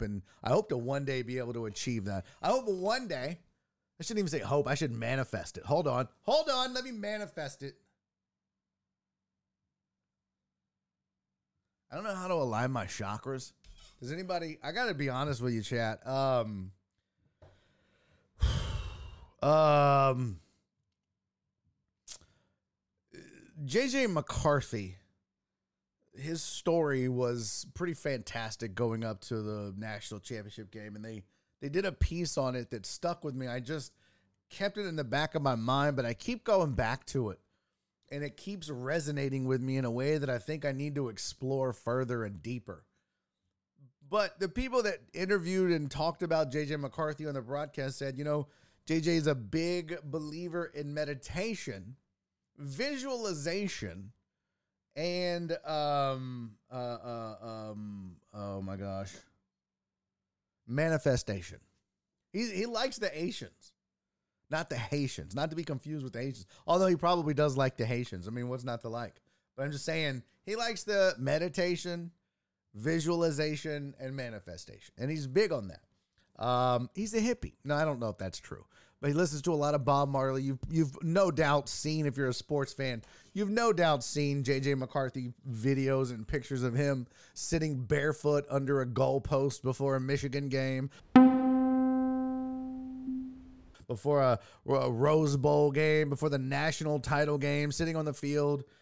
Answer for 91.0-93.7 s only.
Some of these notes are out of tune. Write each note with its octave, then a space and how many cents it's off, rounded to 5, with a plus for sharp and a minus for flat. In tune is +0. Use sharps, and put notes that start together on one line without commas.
C4 -15